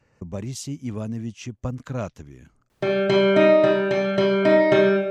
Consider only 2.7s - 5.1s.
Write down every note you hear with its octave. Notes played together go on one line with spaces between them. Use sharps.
G3
G3
D#4
G3
G3
G3
D#4
G3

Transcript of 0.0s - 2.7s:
Борисе Ивановиче Панкратове.